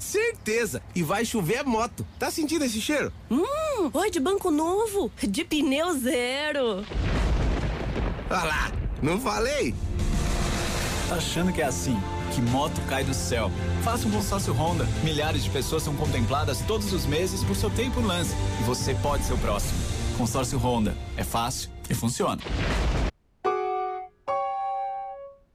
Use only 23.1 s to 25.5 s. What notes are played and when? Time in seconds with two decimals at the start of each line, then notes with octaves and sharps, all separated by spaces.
23.45 F#4 G#4 F#5 D6
24.28 C#5 G5 C#6